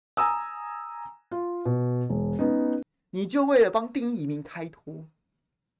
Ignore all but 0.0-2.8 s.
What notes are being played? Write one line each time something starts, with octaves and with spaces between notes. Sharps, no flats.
G#5 A#5 D#6 E6
F4
B2
E1
B3 C#4 D#4